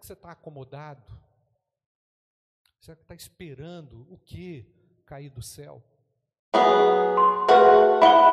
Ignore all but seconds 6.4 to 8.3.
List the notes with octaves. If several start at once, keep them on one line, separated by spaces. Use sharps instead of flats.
F#3 B3 G#4
C6
A3 F#4 G#4 B4 F#5
E4 F#5 B5 G7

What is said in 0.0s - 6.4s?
que você está acomodado? Será que está esperando o que cair do céu?